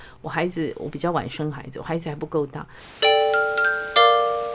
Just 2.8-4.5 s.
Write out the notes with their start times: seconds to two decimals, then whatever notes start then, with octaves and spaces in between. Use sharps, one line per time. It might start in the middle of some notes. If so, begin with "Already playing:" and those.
3.02 A4 D5 G5
3.34 F6
3.58 F6
3.65 G6
3.96 A#4 D5 F5 D6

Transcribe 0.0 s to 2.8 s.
我孩子我比较晚生孩子，我孩子还不够大。